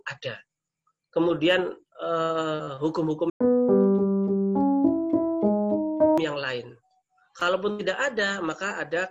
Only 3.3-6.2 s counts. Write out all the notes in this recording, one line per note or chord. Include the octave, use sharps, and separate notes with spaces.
B3
G3
G3
G3
C#4
E4
E4
G#3
D#4
D#4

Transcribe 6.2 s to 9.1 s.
yang lain. Kalaupun tidak ada, maka ada